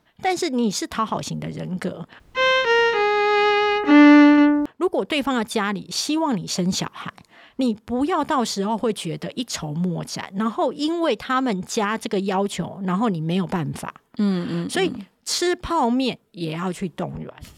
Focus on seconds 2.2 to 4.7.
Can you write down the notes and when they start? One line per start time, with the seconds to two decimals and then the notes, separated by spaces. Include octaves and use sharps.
2.36 C5
2.67 A#4
2.96 G#4
3.86 D4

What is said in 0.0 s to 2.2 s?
但是你是讨好型的人格。